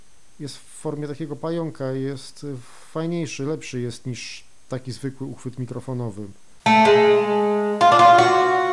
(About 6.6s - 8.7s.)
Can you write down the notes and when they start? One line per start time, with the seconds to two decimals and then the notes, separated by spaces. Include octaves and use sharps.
6.66 A3
6.85 G#3
7.81 F4
7.92 D4
7.99 F4
8.18 F#4